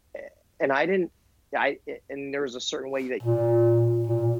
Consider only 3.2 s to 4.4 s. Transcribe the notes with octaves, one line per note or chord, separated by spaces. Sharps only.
A#2
A#2